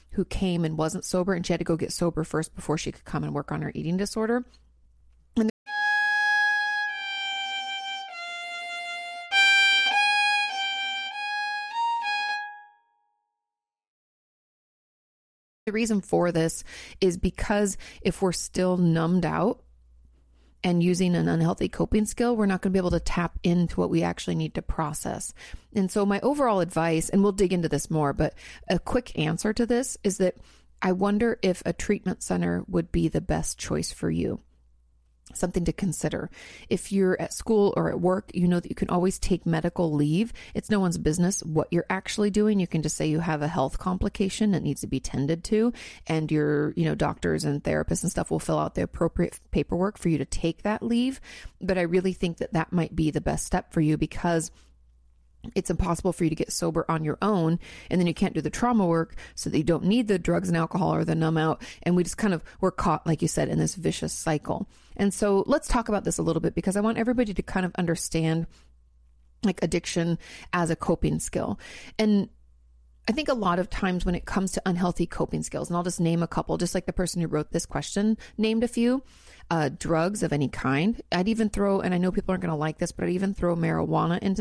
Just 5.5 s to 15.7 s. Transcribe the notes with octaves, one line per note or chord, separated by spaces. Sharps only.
G#5
G5
F5
G5
G#5
G5
G#5
A#5
G#5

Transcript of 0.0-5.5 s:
who came and wasn't sober, and she had to go get sober first before she could come and work on her eating disorder. And